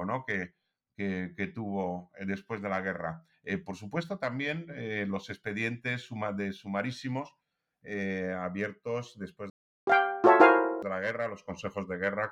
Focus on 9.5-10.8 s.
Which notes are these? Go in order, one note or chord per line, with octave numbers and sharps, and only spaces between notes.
G4 F5 G5
F4 F#4 A4 C#5 E5 A5
E4 F#4 A#4 C5 F5 G#5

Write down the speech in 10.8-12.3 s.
de la guerra, los consejos de guerra